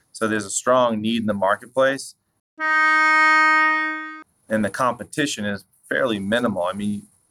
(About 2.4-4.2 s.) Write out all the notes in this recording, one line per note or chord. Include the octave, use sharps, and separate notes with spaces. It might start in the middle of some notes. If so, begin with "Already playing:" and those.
D#4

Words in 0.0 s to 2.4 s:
so there's a strong need in the marketplace